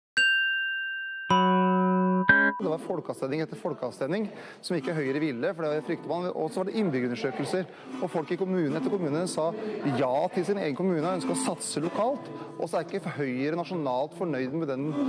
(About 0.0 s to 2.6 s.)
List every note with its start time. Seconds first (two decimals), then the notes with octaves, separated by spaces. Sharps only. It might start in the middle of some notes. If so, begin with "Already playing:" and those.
0.17 G6 F7
1.30 F#3 B5
2.29 G#3 C#4 G6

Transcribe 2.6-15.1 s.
Det var folkeavstemning etter folkeavstemning som ikke Høyre ville. for det frykter man. Og så var det innbyggerundersøkelser. Og folk i kommune etter kommune sa ja til sin egen kommune og ønska å satse lokalt. Og så er ikke Høyre nasjonalt fornøyd med den